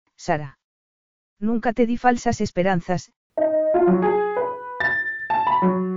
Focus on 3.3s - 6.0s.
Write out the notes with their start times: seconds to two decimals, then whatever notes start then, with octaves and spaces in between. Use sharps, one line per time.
3.37 D#4
3.74 F4
3.87 F#3
4.02 G#4
4.37 B4
4.80 A6
5.30 A5
5.47 B5
5.62 F#3